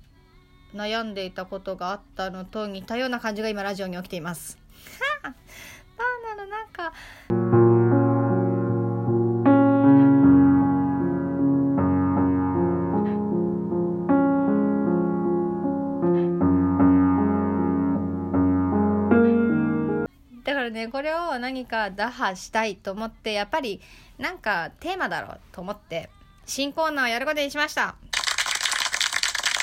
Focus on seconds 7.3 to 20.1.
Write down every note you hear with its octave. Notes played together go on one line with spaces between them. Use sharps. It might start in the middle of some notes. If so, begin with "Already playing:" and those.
Already playing: A#2 F#3
A#2
C#4
F#3
A#2
A#2
C#4
C#3
F#2
F#2
F3
C#3
F#2
F#2
F3
G#3
F3
F3
C#4
G#3
F3
F3
C#4
F3
F#2
F#2
G#3
F3
F#2
F#2
G#3
A#3
D#3
G#4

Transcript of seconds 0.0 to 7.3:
悩んでいたことがあったのと似たような感じが今ラジオに起きています。なんか